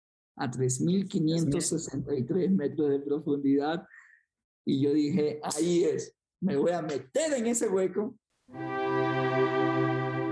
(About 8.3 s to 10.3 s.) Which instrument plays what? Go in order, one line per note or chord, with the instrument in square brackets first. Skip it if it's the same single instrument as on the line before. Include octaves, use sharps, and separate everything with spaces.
[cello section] C3 E4 G4